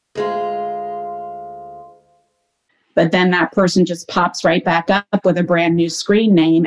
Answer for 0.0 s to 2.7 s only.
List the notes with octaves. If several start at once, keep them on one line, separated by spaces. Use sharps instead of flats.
D2 G#3 F4